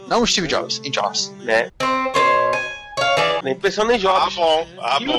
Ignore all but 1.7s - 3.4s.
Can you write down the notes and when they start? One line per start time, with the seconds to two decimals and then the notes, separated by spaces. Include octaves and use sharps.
1.80 C4 C5
2.14 B2 B3 C5 C#5
2.53 G#5
2.97 C#5 F5
3.17 E3 G#4 D5